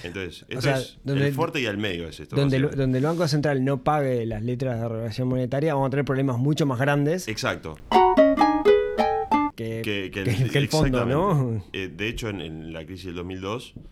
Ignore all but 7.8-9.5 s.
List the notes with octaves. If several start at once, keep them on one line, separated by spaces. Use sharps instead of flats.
F#4 F#5 A#5 B5
C#4 D#5
D4 D#4 G#5
G#4 B4
A4 D#5 G5 G#5
D4 A5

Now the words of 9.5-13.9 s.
que- que- que el fondo, ¿no? Eh, de hecho, en, en la crisis del 2002